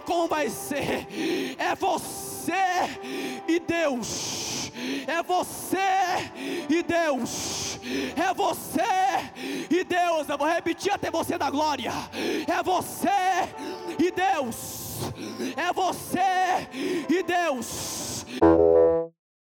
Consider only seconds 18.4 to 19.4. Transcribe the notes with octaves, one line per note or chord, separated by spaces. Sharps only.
E2
E2
E3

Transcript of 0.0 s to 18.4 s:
como vai ser, é você e Deus, é você e Deus, é você e Deus. Eu vou repetir até você da glória, é você e Deus é você e Deus,